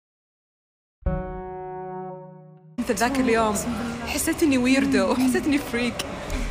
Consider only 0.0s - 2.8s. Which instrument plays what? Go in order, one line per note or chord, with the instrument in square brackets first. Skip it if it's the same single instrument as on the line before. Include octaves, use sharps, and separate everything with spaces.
[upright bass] D#3 [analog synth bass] F#3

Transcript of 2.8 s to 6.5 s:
مثل ذاك اليوم. حسيت اني weirdo حسيت اني freak